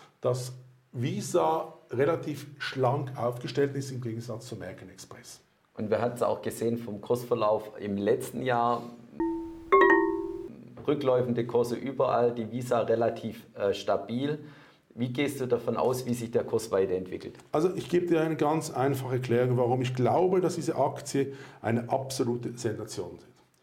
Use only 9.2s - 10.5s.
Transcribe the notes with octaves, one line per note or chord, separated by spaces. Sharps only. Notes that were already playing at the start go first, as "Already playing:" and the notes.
Already playing: E4
G4
F4
E4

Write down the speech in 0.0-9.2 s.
dass Visa relativ schlank aufgestellt ist im Gegensatz zu American Express. Und wir hatten es auch gesehen vom Kursverlauf im letzten Jahr,